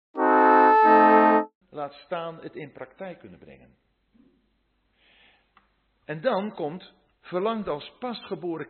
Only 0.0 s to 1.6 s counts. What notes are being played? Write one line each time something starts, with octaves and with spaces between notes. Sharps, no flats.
C4 D#4 F#4 A4
A3 C4 D#4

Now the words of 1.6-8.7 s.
laat staan het in praktijk kunnen brengen. En dan komt, verlangt als pasgeboren